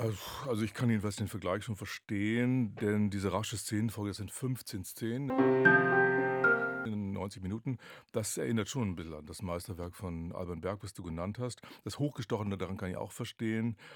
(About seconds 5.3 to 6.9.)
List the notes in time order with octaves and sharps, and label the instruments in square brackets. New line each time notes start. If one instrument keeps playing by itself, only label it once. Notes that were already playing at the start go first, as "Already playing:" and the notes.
Already playing: [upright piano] C4
C3
[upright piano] F3 [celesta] G6
[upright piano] G4
C4
[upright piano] A#3 [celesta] F6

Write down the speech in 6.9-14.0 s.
in 90 Minuten. Das erinnert schon ein bisschen an das Meisterwerk von Alban Berg, was du genannt hast. Das Hochgestochene daran kann ich auch verstehen.